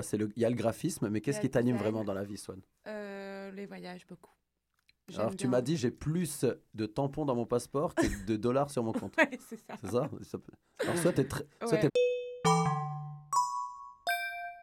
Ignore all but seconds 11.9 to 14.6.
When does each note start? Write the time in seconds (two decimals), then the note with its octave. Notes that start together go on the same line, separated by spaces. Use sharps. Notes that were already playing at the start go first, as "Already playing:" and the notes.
11.95 B4
12.45 E3 A4 G5 B5 D6
12.66 D3
13.33 B5 C#6
14.07 F5 G6 D7